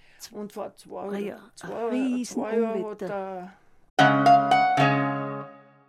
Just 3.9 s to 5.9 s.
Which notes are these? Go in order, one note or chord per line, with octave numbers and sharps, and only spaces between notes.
C#3 G#3 C#4 F#5
F5
F#5
C#3 G#3 C#4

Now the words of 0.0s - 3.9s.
Und vor zwei, Ah ja, zwei, riesen zwei Jahren hat der,